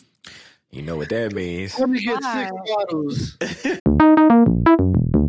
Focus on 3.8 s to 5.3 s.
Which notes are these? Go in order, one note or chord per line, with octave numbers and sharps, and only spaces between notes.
D2
D#4
D#4
A#3
A#1
E4
F#2
E1
D2